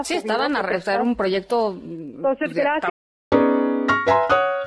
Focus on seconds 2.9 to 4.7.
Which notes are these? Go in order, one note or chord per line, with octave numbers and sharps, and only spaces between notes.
B3 C#4 D#4 G#4 D5
C#6 F6 A#6
B4 E5 G#5 A#5 C6
C#5 F#5 D#6 F#6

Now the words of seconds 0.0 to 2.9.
Sí, estaban a rezar un proyecto. Entonces, gracias.